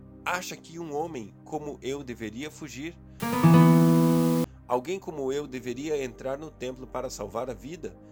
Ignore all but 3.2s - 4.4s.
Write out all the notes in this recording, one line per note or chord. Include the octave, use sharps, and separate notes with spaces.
A#3
B3
E3
B3